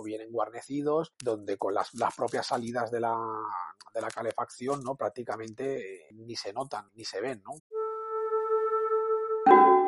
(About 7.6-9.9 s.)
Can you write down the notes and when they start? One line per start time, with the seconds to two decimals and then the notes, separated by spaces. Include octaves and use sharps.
7.73 A4
9.46 C#4 D4 F#4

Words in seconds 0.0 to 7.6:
bien en guarnecidos, donde con las, las propias salidas de la, de la calefacción, ¿no? Prácticamente eh, ni se notan, ni se ven, ¿no?